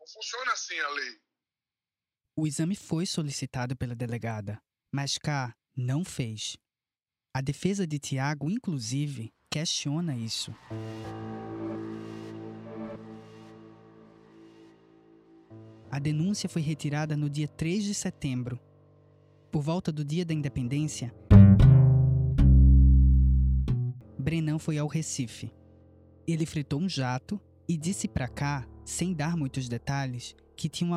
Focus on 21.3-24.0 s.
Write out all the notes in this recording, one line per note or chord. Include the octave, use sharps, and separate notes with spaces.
B1 G2
D#2 C3
C2 C#4
B2